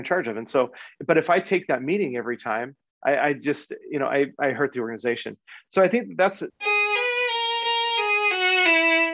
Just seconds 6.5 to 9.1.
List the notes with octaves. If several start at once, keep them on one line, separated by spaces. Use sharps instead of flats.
G#4
B4
A#4
A#4
G#4
F#4
E4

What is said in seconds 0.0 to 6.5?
charge of. And so but if i take that meeting every time i, I just you know I, I hurt the organization. So i think that's